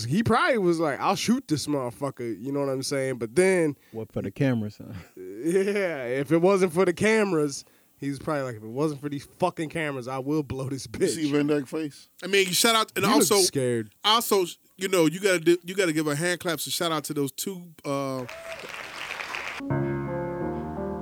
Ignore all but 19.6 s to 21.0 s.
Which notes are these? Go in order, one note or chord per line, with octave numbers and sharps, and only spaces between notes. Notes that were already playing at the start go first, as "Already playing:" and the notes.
Already playing: C#4
C#2
F3
D#2
G3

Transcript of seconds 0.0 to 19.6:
He probably was like, "I'll shoot this motherfucker." You know what I'm saying? But then, What for the cameras? Huh? yeah, if it wasn't for the cameras, He's probably like, if it wasn't for these fucking cameras, I will blow this You see. Van Dyke face? I mean, shout out and You also look scared. also you know you gotta do, you gotta give a hand claps and shout out to those two uh,